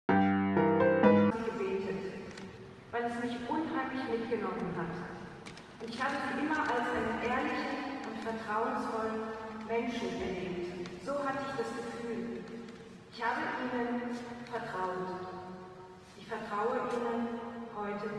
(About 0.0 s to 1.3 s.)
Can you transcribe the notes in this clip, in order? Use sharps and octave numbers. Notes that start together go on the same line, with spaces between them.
G2 G4
E3 A#4
C5
G#2 B4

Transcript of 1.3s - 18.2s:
Sie gebetet, weil es mich unheimlich mitgenommen hat. Ich habe Sie immer als einen ehrlichen und vertrauensvollen Menschen erlebt. So hatte ich das Gefühl. Ich habe Ihnen vertraut. Ich vertraue Ihnen heute